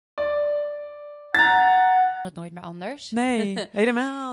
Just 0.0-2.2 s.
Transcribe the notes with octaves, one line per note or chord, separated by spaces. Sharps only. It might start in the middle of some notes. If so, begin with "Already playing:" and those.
D5
F#5 A#5 A6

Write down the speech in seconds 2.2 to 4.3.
het nooit meer anders. Nee, helemaal